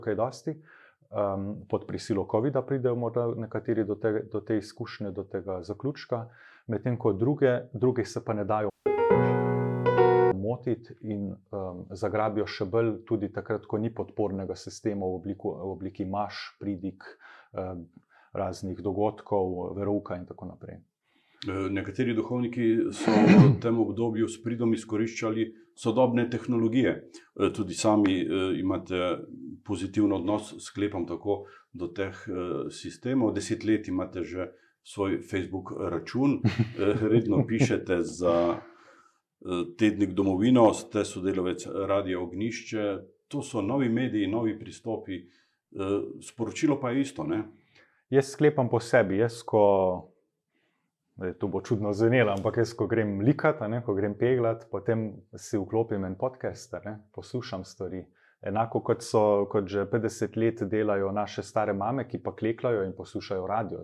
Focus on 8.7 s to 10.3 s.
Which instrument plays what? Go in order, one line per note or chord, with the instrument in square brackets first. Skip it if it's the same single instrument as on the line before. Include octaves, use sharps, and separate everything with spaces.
[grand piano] G#4
A#4
B2 F#3 G#4 B4
B4
F#4 A#4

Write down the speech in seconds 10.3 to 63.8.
motiti in um, zagrabijo še bolj, tudi takrat, ko ni podpornega sistema v, obliku, v obliki maš, pridik, um, raznih dogodkov, veruka in tako naprej. E, nekateri duhovniki so v tem obdobju s pridom izkoriščali sodobne tehnologije. E, tudi sami e, imate pozitiven odnos, sklepam tako, do teh sistemov. Deset let imate že svoj Facebook račun, redno pišete za tednik Domovino, ste sodelovec Radio Ognišče. To so novi mediji, novi pristopi. Sporočilo pa je isto. Ne? Jaz sklepam po sebi, jaz ko To bo čudno zvenelo, ampak jaz, ko grem likati, ko grem peglat, potem si vklopim en podcast, ne, poslušam stvari. Enako kot so, kot že 50 let delajo naše stare mame, ki pa klekljajo in poslušajo radio